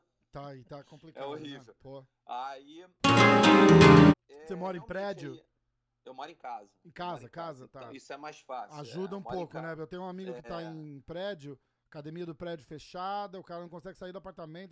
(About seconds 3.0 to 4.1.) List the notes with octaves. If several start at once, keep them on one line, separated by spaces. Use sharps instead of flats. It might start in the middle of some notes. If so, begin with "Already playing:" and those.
A#2 C#4
G#3 C4 G#4
G3 G#3 C4 D#4 F4
E2
C#3 G#3 A#3 D4
G3